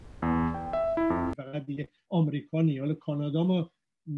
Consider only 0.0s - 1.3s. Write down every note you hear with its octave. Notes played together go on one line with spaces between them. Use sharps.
E2
G5
E5
E4
F2